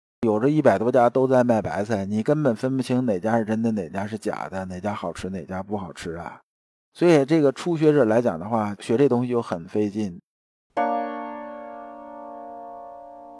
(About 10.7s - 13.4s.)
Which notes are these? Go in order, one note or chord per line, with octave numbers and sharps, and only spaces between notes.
A#3 D4 C#5 C#6